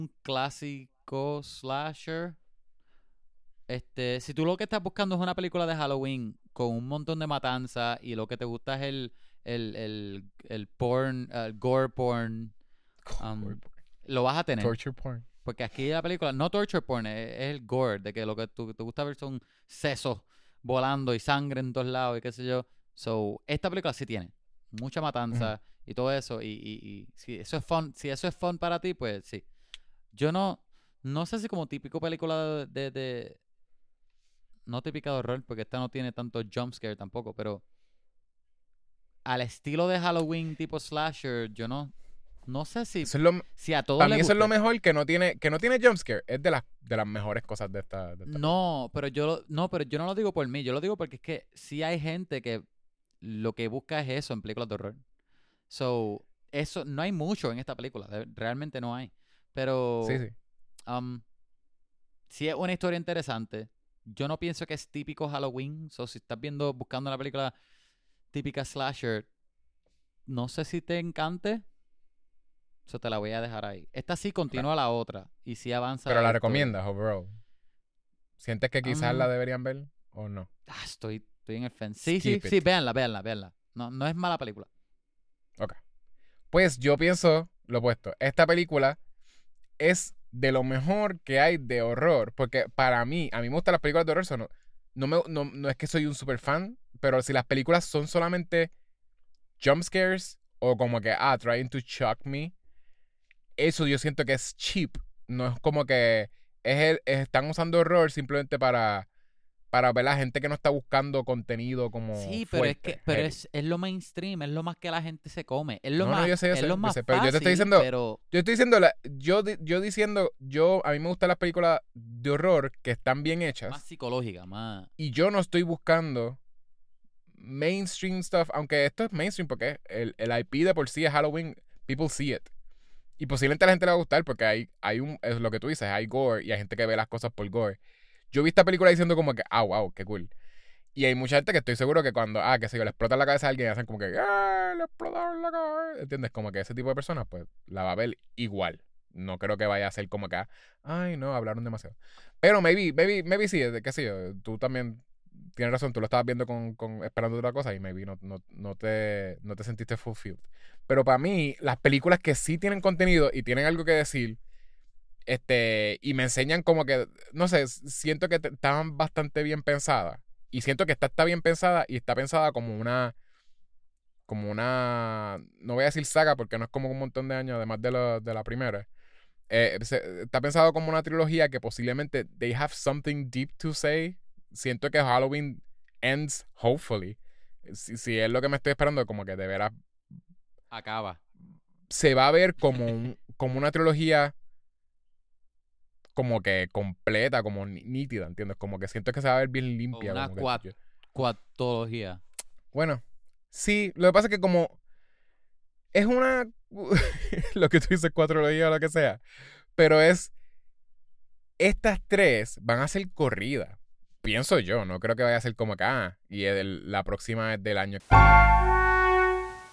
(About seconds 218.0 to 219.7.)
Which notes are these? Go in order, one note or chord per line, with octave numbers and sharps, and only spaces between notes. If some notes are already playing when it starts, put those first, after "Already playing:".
G#1 F5 G5 A5 C#6
F#4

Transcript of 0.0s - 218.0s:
un clásico slasher. Este, si tú lo que estás buscando es una película de Halloween con un montón de matanza y lo que te gusta es el, el, el, el porn, el gore porn, lo vas a tener. Torture porn. Porque aquí la película, no torture porn, es, el gore, de que lo que te gusta ver son sesos volando y sangre en todos lados y qué sé yo. So, esta película sí tiene mucha matanza y todo eso. Y, y, si eso es fun, si eso es fun para ti, pues sí. Yo no, no sé si como típico película de, de, no típica de horror, porque esta no tiene tanto jumpscare tampoco, pero al estilo de Halloween tipo slasher, yo no, no sé si, si a todos Para mí eso es lo mejor que no tiene, que no tiene jumpscare. Es de las, de las mejores cosas de esta. no, pero yo, no, pero yo no lo digo por mí. Yo lo digo porque es que sí hay gente que lo que busca es eso en películas de horror. So, eso, no hay mucho en esta película. Realmente no hay. Pero. Sí, sí. Um, sí es una historia interesante. Yo no pienso que es típico Halloween. So, si estás viendo, buscando la película típica slasher, no sé si te encante eso te la voy a dejar ahí. Esta sí continúa la otra y sí avanza. Pero la recomiendas, bro. ¿Sientes que quizás la deberían ver o no? Ah, estoy, estoy en el fence. Sí, sí, sí, véanla, véanla, véanla. No, no es mala película. Ok. Pues yo pienso lo opuesto. Esta película es de lo mejor que hay de horror. Porque para mí, a mí me gustan las películas de horror. no, no, me, no, no es que soy un super fan, pero si las películas son solamente jump scares o como que, ah, trying to shock me, eso yo siento que es cheap. No es como que es están usando horror simplemente para para ver la gente que no está buscando contenido como Sí, pero es que pero es, es, lo mainstream, es lo más que la gente se come, es lo más yo es lo más pero yo te estoy diciendo yo estoy diciendo yo yo diciendo yo a mí me gustan las películas de horror que están bien hechas. Más psicológica, más. Y yo no estoy buscando mainstream stuff, aunque esto es mainstream porque el, el IP de por sí es Halloween, people see it. Y posiblemente a la gente le va a gustar porque hay, hay un, es lo que tú dices, hay gore y hay gente que ve las cosas por gore. Yo vi esta película diciendo como que, ah, wow, qué cool. Y hay mucha gente que estoy seguro que cuando, ah, que sé yo, le explota la cabeza a alguien, hacen como que, ah, le explotaron la cabeza. ¿Entiendes? Como que ese tipo de personas, pues, la va a ver igual. No creo que vaya a ser como que, ay, no, hablaron demasiado. Pero maybe, maybe, maybe sí, qué sé yo, tú también tienes razón, tú lo estabas viendo con, con esperando otra cosa y maybe no, no, no, te, no te sentiste fulfilled. Pero para mí, las películas que sí tienen contenido y tienen algo que decir, este, y me enseñan como que, no sé, siento que estaban bastante bien pensadas. Y siento que esta está bien pensada y está pensada como una, como una, no voy a decir saga porque no es como un montón de años, además de, la, de la primera. Eh, está pensado como una trilogía que posiblemente they have something deep to say. Siento que Halloween ends, hopefully. Si, es lo que me estoy esperando, como que de veras. Acaba. Se va a ver como, un, como una trilogía como que completa, como nítida, ¿entiendes? Como que siento que se va a ver bien limpia. una cuatología. Bueno, sí, lo que pasa es que como es una lo que tú dices, cuatrología o lo que sea. Pero es. Estas tres van a ser corridas. Pienso yo, no creo que vaya a ser como acá. Ah, y la próxima es del año